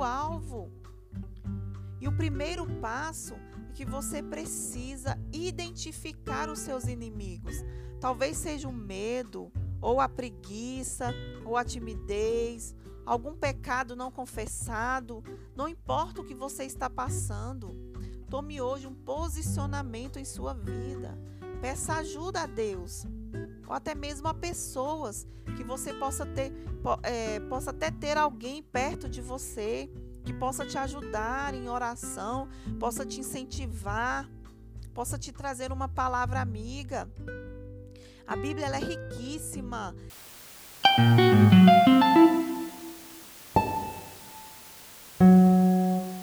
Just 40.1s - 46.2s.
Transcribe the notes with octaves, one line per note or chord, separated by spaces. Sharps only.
G5
A#2
F#4
G#2
F#3
F5
C4
A5
E4
A5
F#3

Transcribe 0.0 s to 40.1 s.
alvo. E o primeiro passo é que você precisa identificar os seus inimigos. Talvez seja o medo, ou a preguiça, ou a timidez, algum pecado não confessado, não importa o que você está passando. Tome hoje um posicionamento em sua vida. Peça ajuda a Deus, ou até mesmo a pessoas que você possa ter, é, possa até ter alguém perto de você que possa te ajudar em oração, possa te incentivar, possa te trazer uma palavra amiga. A Bíblia é riquíssima,